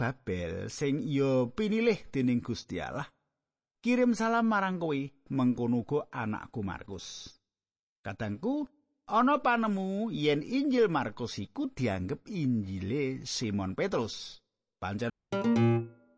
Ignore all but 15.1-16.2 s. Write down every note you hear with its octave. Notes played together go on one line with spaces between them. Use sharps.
G3
A#3
A#2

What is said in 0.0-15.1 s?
Babel sing iya pinilih dening Gusti Allah. Kirim salam marang kowe mengkono anakku Markus. Kadangku ana panemu yen Injil Markus iku dianggep Injile Simon Petrus. Pancen